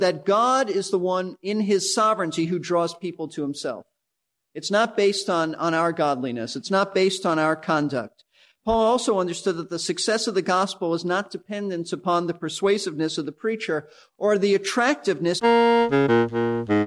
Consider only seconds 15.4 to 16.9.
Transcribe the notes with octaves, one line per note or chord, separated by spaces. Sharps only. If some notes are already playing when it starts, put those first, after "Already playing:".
A#3
C#3
A#2
A#2
G#2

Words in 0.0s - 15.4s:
that God is the one in his sovereignty who draws people to himself. It's not based on, on our godliness. It's not based on our conduct. Paul also understood that the success of the gospel is not dependent upon the persuasiveness of the preacher or the attractiveness